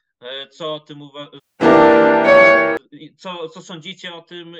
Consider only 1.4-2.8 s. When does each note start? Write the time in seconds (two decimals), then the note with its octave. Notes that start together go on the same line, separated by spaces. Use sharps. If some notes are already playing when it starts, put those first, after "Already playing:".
1.61 E3 A#3 D4 E4 G4 A#4
2.25 C#5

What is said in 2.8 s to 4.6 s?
co, co sądzicie o tym?